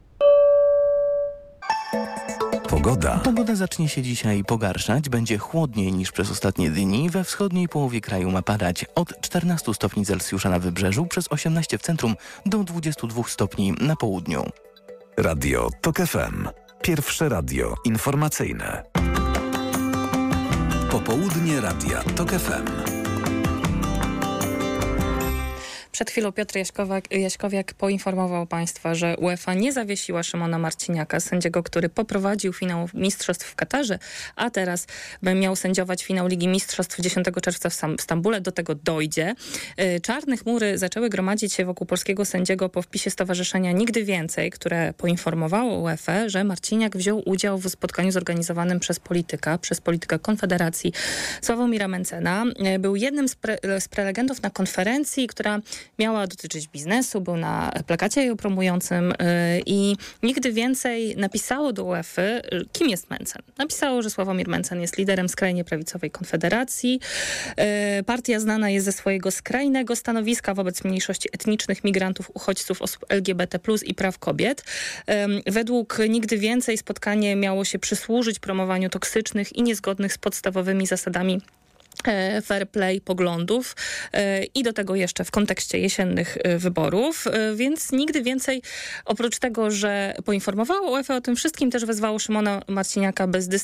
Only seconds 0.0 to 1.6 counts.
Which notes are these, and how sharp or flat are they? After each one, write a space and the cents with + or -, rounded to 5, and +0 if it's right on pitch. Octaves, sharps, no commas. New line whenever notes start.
D5 -35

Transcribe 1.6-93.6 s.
Pogoda. Pogoda zacznie się dzisiaj pogarszać, będzie chłodniej niż przez ostatnie dni. We wschodniej połowie kraju ma padać od 14 stopni Celsjusza na wybrzeżu, przez 18 w centrum do 22 stopni na południu. Radio TOK FM. Pierwsze radio informacyjne. Popołudnie Radia TOK FM. Przed chwilą Piotr Jaśkowiak, Jaśkowiak poinformował Państwa, że UEFA nie zawiesiła Szymona Marciniaka, sędziego, który poprowadził finał Mistrzostw w Katarze, a teraz miał sędziować finał Ligi Mistrzostw 10 czerwca w, Stambule. Do tego dojdzie. Y, czarne chmury zaczęły gromadzić się wokół polskiego sędziego po wpisie Stowarzyszenia Nigdy Więcej, które poinformowało UEFA, że Marciniak wziął udział w spotkaniu zorganizowanym przez polityka, przez polityka Konfederacji Sławomira Mencena. Y, był jednym z, pre, z prelegentów na konferencji, która miała dotyczyć biznesu, był na plakacie ją promującym y, i nigdy więcej napisało do UEFA, y, kim jest Mencen. Napisało, że Sławomir Mencen jest liderem skrajnie prawicowej Konfederacji. Y, partia znana jest ze swojego skrajnego stanowiska wobec mniejszości etnicznych, migrantów, uchodźców, osób LGBT+, i praw kobiet. Według nigdy więcej spotkanie miało się przysłużyć promowaniu toksycznych i niezgodnych z podstawowymi zasadami fair play poglądów e, i do tego jeszcze w kontekście jesiennych e, wyborów, więc nigdy więcej oprócz tego, że poinformowało UEFA o tym wszystkim, też wezwało Szymona Marciniaka, by